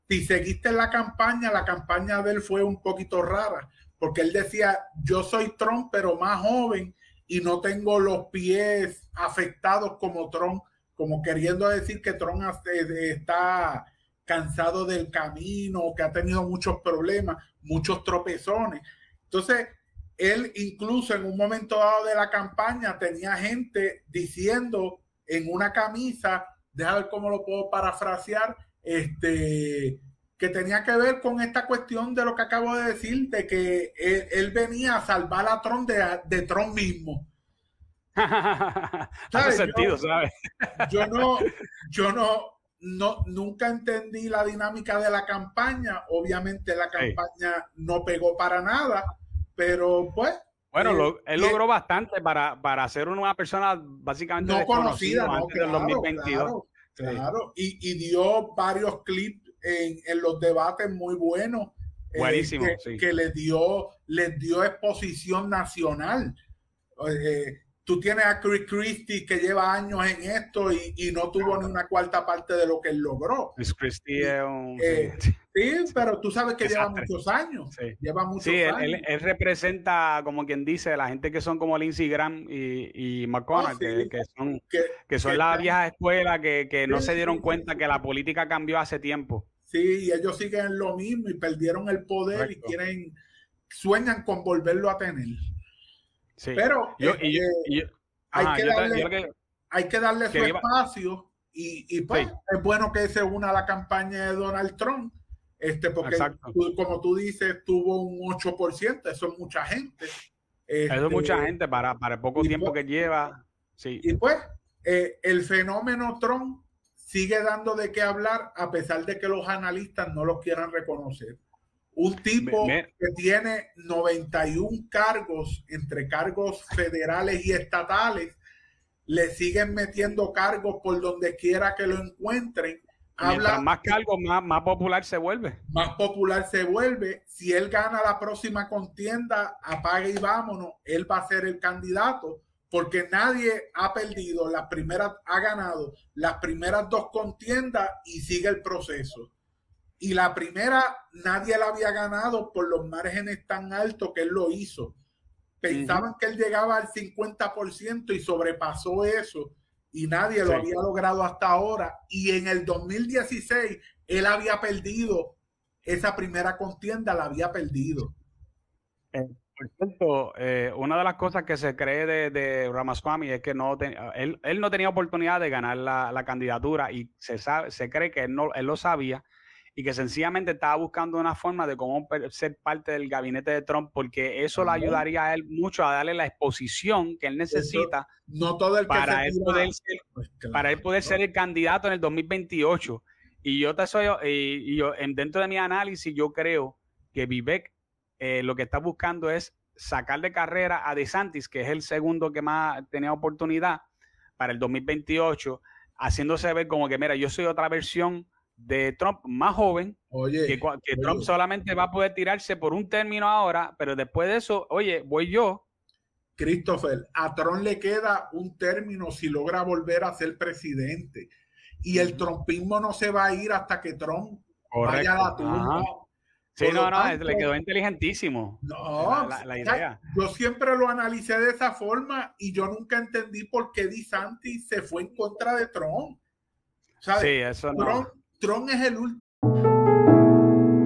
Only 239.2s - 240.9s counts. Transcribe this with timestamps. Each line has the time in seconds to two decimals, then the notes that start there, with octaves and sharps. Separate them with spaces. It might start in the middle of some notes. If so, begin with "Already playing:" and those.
239.43 B2 A3
239.64 A4
239.86 G#4
240.07 B2 A3 E4